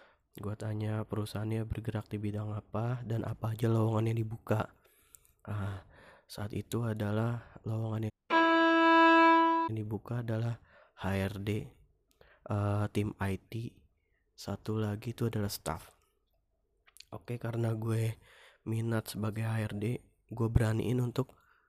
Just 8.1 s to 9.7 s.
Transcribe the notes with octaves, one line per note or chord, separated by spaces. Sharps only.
E4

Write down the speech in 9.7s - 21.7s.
yang dibuka adalah HRD, uh, eh, tim IT, satu lagi itu adalah staff. Oke karena gue minat sebagai HRD gue beraniin untuk